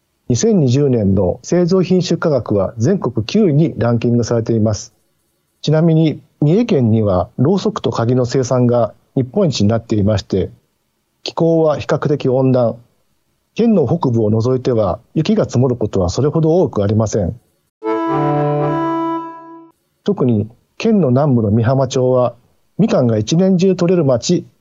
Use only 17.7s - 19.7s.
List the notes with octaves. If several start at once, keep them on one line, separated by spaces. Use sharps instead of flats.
E4 A4
D3 G4
E4
E4 G4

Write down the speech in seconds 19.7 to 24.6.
特に県の南部の美浜町はみかんが一年中取れる町